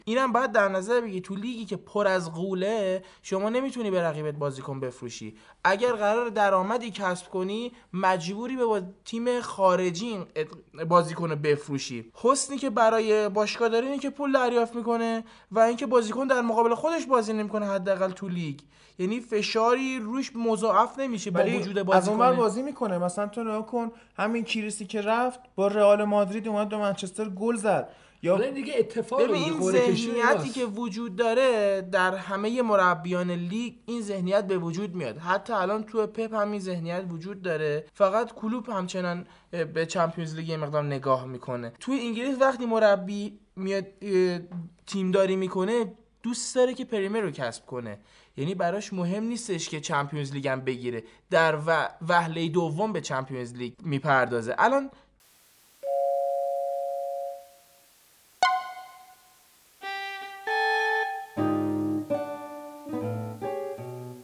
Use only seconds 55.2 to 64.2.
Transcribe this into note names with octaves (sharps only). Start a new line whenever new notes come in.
C#5 F5
F#5 C6
G4
A4 G5 G#5
G#2 D3 D#4 F4 G4 D#5
D4 F#5
B3 D#4
A2 F5
G4 G#4 C#5
B2